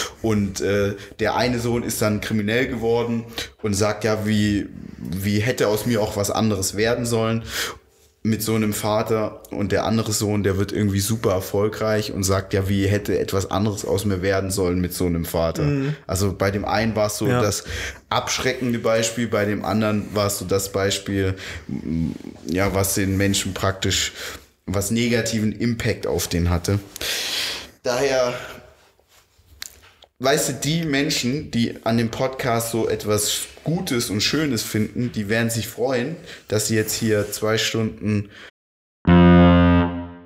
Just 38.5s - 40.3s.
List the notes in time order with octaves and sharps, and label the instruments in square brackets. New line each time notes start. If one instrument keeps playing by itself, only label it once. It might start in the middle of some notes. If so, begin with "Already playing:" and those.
[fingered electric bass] F2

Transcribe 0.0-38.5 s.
Und äh, der eine Sohn ist dann kriminell geworden und sagt ja, wie, wie hätte aus mir auch was anderes werden sollen mit so einem Vater und der andere Sohn, der wird irgendwie super erfolgreich und sagt ja, wie hätte etwas anderes aus mir werden sollen mit so einem Vater. Mhm. Also bei dem einen war es so ja. das abschreckende Beispiel, bei dem anderen war es so das Beispiel, ja, was den Menschen praktisch, was negativen Impact auf den hatte. Daher weißt du, die Menschen, die an dem Podcast so etwas Gutes und Schönes finden, die werden sich freuen, dass sie jetzt hier zwei Stunden